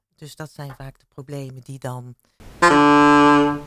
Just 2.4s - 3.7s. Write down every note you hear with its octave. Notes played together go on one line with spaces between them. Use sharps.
F3
D3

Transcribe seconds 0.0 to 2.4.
Dus dat zijn vaak de problemen die dan